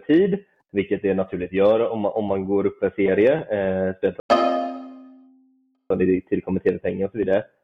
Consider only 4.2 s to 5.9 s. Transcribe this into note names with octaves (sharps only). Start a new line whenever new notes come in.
C4 F4 D#5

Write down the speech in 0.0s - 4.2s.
tid, vilket det naturligt gör om man, om man går upp en serie, eh, speciellt